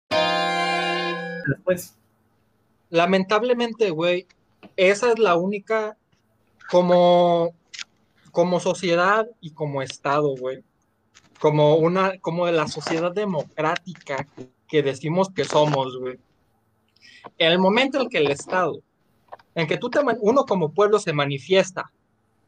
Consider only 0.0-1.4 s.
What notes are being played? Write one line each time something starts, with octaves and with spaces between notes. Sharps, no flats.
F3 D#4 F4 B4 G5 G#6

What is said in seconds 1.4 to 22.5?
Después. lamentablemente, güey, esa es la única como como sociedad y como estado, güey. Como una como de la sociedad democrática que decimos que somos, güey. En el momento en que el estado en que tú uno como pueblo se manifiesta